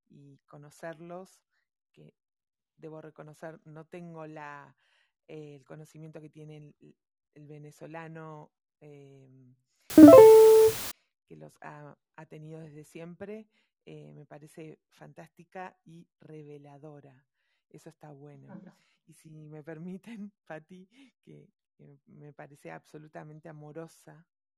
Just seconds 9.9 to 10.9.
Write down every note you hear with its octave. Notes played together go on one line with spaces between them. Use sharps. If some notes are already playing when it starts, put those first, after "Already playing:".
D#4
D4
E5
C5
A4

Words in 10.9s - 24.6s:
que los ha, tenido desde siempre, eh, me parece fantástica y reveladora. Eso está bueno. Y si me permiten, Patti, que me parece absolutamente amorosa